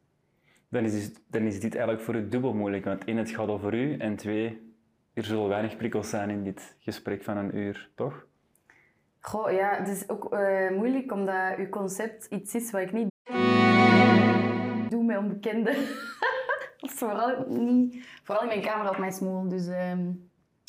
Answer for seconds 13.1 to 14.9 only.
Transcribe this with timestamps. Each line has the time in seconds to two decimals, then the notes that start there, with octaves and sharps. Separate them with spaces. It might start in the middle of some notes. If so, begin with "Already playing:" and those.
13.32 A2 G3 B3 F#4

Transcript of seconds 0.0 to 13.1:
dan is, dan is dit eigenlijk voor u dubbel moeilijk. Want één, het gaat over u. En twee, er zullen weinig prikkels zijn in dit gesprek van een uur, toch? Goh, ja, het is ook eh, moeilijk omdat uw concept iets is wat ik niet